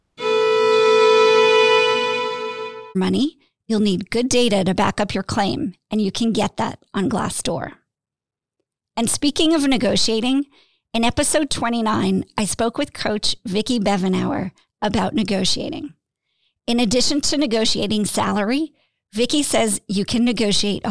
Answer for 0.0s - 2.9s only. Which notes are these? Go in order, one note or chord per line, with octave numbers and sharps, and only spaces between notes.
A4 B4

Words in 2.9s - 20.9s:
money, you'll need good data to back up your claim, and you can get that on Glassdoor. And speaking of negotiating, in episode 29, I spoke with coach Vicki Bevenauer about negotiating. In addition to negotiating salary, Vicki says you can negotiate a